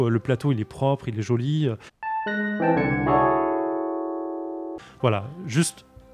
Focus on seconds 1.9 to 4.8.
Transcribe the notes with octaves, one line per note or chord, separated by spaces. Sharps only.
A5
G#3 F#6 A#6
E3 C4 G5 A5
C2 D3 G#6 C#7
E4 F#4 G#4 A4 C#5 D5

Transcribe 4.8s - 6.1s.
Voilà, juste